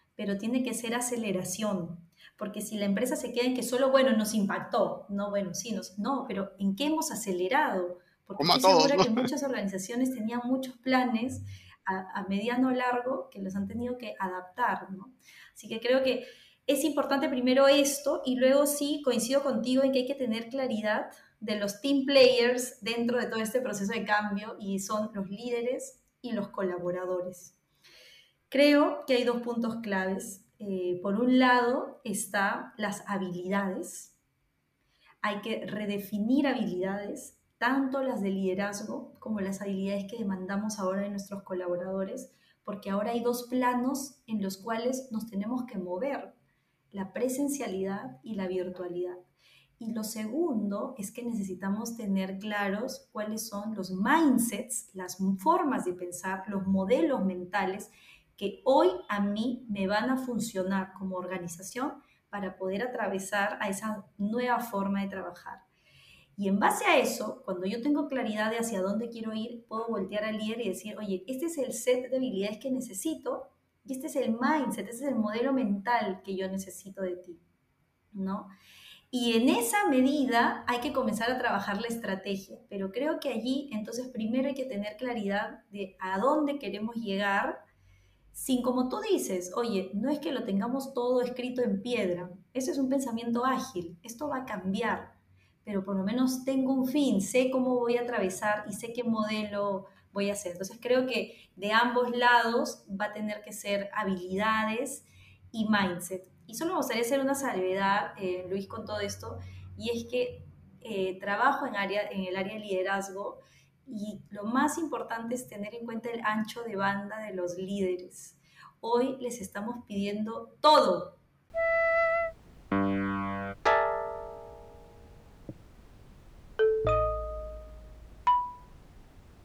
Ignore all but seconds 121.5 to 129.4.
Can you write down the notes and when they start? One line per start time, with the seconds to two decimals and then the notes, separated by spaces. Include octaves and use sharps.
121.55 E5
122.72 G2
123.65 G#4 A#4 D5 E5 G#5 A5
126.59 A4
126.85 A1 D#5 D#6
128.27 B5